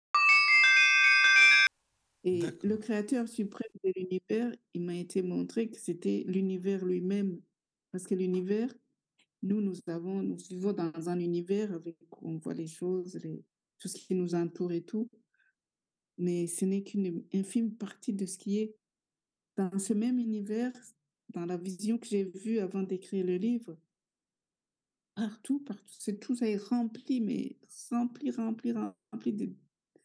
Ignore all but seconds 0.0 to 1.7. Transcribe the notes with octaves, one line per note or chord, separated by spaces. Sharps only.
D6
C#7
C7
G6
D#7
C#7
G6
D7
G#6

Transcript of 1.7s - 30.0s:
Et le créateur suprême de l'univers, il m'a été montré que c'était l'univers lui-même. Parce que l'univers, nous, nous avons, nous vivons dans un univers avec où on voit les choses, les, tout ce qui nous entoure et tout. Mais ce n'est qu'une infime partie de ce qui est dans ce même univers, dans la vision que j'ai vue avant d'écrire le livre. Partout, partout, c'est tout ça est rempli, mais rempli, rempli, rempli de,